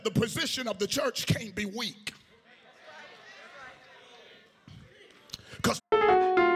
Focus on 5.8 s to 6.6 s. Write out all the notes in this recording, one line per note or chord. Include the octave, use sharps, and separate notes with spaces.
A4
G#4
F#4
F4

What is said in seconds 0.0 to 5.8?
the position of the church can't be weak. Because